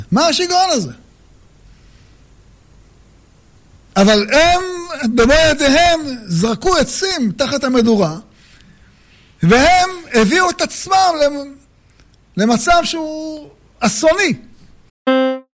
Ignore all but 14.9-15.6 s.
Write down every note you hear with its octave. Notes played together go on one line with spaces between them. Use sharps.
C4